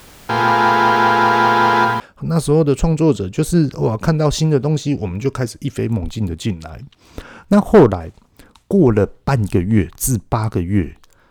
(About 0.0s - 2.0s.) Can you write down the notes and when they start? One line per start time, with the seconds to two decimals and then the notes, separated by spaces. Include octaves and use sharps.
0.29 A#2 A3 B3 F4 G4 G#4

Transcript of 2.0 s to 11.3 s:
那时候的创作者就是哇，看到新的东西，我们就开始一飞猛进的进来。那后来过了半个月至八个月，